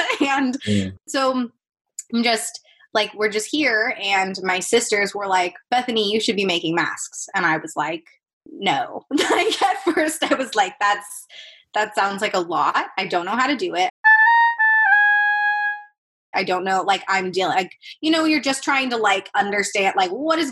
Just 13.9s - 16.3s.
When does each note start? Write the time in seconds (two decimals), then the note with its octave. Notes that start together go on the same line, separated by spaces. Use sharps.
14.05 A5
14.17 A5
14.26 A#5
14.59 A5
14.86 G5
14.92 G#5